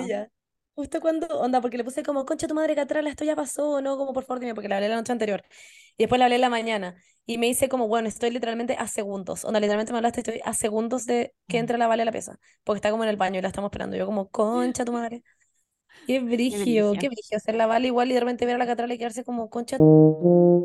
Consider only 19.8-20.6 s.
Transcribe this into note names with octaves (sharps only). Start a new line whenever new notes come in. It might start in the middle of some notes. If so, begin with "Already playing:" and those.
Already playing: D#3
F3